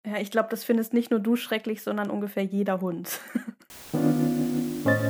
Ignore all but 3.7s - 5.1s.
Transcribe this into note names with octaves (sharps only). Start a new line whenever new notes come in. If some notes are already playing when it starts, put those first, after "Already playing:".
D#3 B3 C#4 D4 F4
A2 C#4 C5 D#5 A6